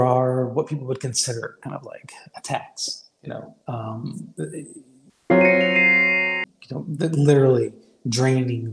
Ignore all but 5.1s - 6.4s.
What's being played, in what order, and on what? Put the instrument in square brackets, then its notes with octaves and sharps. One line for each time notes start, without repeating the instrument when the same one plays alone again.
[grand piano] F#3 C4 F4 [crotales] C7
[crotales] D#7
A#6 C#7
C#7 F7
C7 D#7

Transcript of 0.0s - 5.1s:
are what people would consider kind of like attacks. You know, um, you